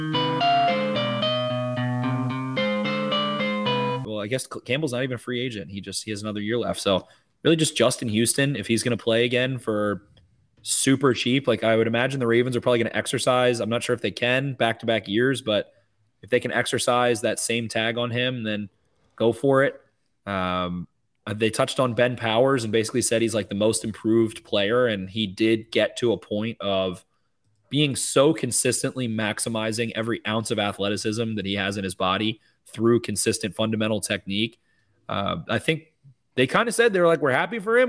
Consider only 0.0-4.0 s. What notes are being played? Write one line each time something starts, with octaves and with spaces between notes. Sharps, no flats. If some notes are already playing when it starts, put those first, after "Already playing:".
Already playing: D#3
C3 B4
D3 F5
G#3 C5
B2 D5
B2 D#5
B2
B2
C3
C3
G#3 C5
D3 C5
G#3 D5
G#3 C5
C3 B4